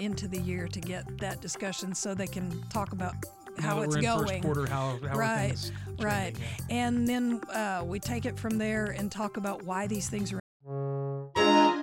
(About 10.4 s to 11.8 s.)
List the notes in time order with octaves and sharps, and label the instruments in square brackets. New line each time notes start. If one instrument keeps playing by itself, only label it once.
[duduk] C#3
[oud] E3 G#3 [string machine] D4 D#5 G#5 [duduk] F4 [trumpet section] A#5